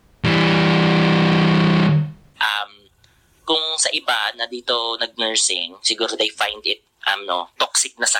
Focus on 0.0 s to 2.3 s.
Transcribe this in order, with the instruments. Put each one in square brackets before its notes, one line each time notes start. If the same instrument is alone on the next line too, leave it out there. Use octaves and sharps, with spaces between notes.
[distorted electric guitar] E3 G3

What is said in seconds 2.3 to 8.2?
Um, kung sa iba na dito nag-nursing, siguro they find it um no, toxic na sa